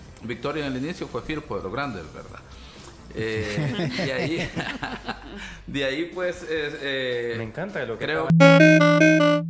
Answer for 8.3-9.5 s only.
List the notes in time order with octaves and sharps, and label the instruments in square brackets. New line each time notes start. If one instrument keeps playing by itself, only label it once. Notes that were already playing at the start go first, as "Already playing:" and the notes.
Already playing: [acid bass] E3
[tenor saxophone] C#4
D#4
D4
D#4
D4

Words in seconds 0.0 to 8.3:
victoria en el inicio fue Firpo de los grandes, ¿verdad? Eh, y ahí de ahí pues eh, me encanta lo que creo